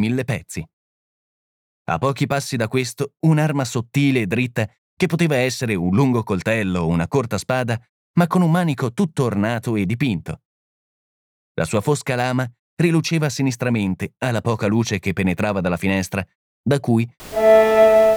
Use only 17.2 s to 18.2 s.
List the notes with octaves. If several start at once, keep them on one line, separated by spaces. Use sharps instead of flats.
A3 E5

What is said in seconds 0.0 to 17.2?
mille pezzi. A pochi passi da questo, un'arma sottile e dritta, che poteva essere un lungo coltello o una corta spada, ma con un manico tutto ornato e dipinto. La sua fosca lama riluceva sinistramente alla poca luce che penetrava dalla finestra, da cui